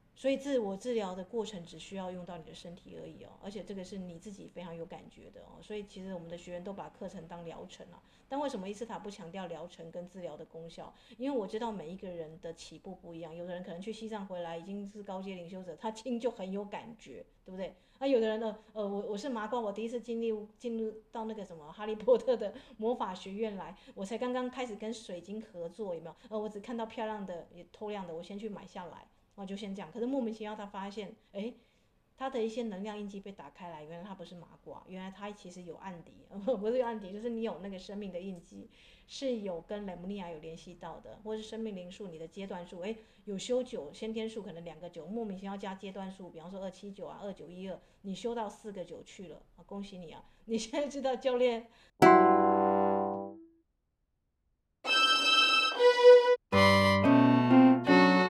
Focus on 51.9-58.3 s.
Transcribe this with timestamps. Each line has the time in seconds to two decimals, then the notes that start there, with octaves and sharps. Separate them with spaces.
52.02 G2 F#3 E4 F#5 C6
54.87 E6 G6
55.77 B4
56.52 G2 B4 D5 B5 C6
57.04 B2 A3 C#4 C5 D#5
57.50 C4 F4
57.87 F#3 C#4 D4 F#4 A4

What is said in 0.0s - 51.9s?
所以自我治疗的过程只需要用到你的身体而已哦，而且这个是你自己非常有感觉的哦。所以其实我们的学员都把课程当疗程啊。但为什么伊斯塔不强调疗程跟治疗的功效？因为我知道每一个人的起步不一样，有的人可能去西藏回来已经是高阶领袖者，他听就很有感觉，对不对？啊，有的人呢，呃，我我是麻瓜，我第一次经历进入到那个什么哈利波特的魔法学院来，我才刚刚开始跟水晶合作，有没有？呃，我只看到漂亮的也透亮的，我先去买下来。我就先这样，可是莫名其妙，他发现，诶，他的一些能量印记被打开来，原来他不是麻瓜，原来他其实有案底，不是有案底，就是你有那个生命的印记，是有跟雷姆尼亚有联系到的，或是生命灵数，你的阶段数，诶，有修九先天数，可能两个九，莫名其妙加阶段数，比方说二七九啊，二九一二，你修到四个九去了，啊，恭喜你啊， 你现在知道教练，